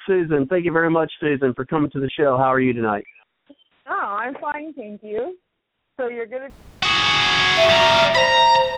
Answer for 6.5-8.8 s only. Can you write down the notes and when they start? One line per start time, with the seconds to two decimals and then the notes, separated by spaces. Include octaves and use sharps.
6.83 F#4 G#4
7.57 E5
7.69 G3 A#4
8.15 C5 A#5 B5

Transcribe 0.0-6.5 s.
Susan. Thank you very much, Susan, for coming to the show. How are you tonight? Oh, I'm fine, thank you. So you're going